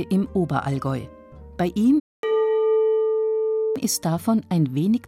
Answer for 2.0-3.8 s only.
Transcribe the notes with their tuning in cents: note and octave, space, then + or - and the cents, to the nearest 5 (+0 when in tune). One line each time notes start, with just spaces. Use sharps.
A4 -5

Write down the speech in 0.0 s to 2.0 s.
im Oberallgäu. Bei ihm